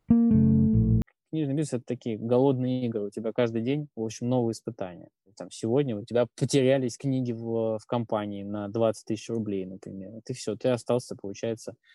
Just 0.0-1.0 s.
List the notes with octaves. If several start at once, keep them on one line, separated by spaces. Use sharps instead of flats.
A#3
F#1 F#2 C#3 A3
A#1 A2